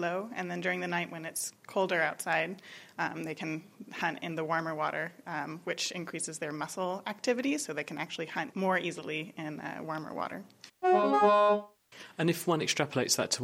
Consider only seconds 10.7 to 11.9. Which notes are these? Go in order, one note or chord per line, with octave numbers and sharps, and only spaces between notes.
F#4
G#3
C#4
G#4
G#3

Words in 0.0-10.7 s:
low. And then during the night, when it's colder outside, um, they can hunt in the warmer water, um, which increases their muscle activity so they can actually hunt more easily in uh, warmer water.